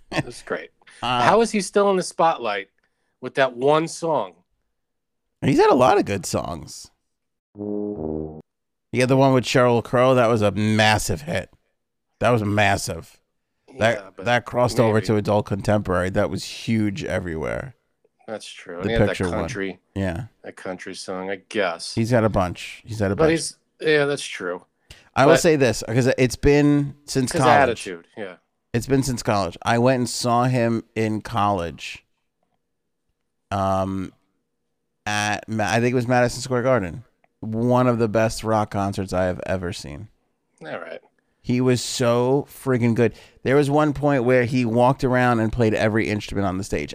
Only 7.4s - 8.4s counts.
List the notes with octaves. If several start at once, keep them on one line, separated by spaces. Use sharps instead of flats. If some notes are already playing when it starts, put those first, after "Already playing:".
G#2
D#2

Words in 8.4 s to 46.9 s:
He had the one with Sheryl Crow. That was a massive hit. That was massive. That yeah, but that crossed over to adult contemporary. That was huge everywhere. that's true. the had that picture one. country, Yeah, that country song, I guess. he's had a bunch. He's had a but bunch. he's yeah, that's true. I will but- say this because it's been since college. attitude, yeah. It's been since college. I went and saw him in college. Um, at I think it was Madison Square Garden. One of the best rock concerts I have ever seen. All right. He was so friggin' good. There was one point where he walked around and played every instrument on the stage,